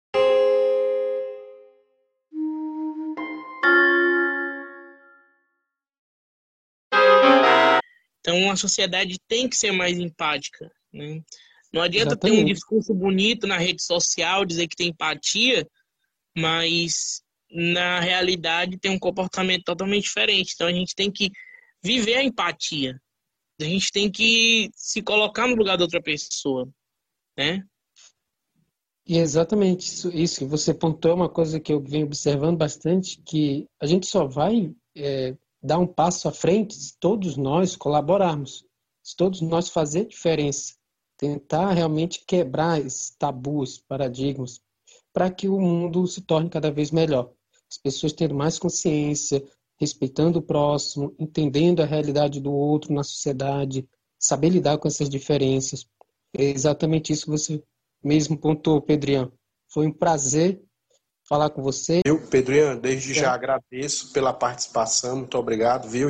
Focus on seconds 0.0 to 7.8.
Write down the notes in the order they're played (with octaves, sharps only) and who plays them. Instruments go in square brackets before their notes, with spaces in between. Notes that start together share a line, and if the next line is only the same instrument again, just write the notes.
[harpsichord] C4 G#4
[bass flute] D#4
[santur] C6
[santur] C#4 [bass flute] F4 [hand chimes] C#6 A6 A#6
[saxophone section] G3 G#4 C5
C3 C4 C#4
C3 E4 G#4 A#4 E5 F#5